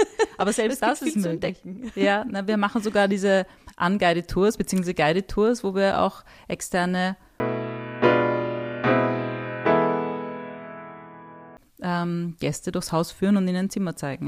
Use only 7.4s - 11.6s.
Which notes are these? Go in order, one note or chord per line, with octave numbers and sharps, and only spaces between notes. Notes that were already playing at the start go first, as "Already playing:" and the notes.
Already playing: B2 A3 E4 B4
B2 G#3 D4 F4 B4
B2 G#3 C4 E4
E3 G#3 B3 E4 A4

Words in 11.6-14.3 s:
ähm, Gäste durchs Haus führen und ihnen ein Zimmer zeigen.